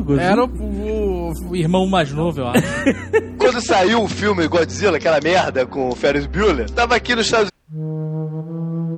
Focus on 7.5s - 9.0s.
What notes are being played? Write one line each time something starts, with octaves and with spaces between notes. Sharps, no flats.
D#3
E3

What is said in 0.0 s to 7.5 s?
o Godzuki? Era o, o- o irmão mais novo, eu acho. Quando saiu o filme Godzilla, aquela merda com o Ferris Bueller, tava aqui nos Estados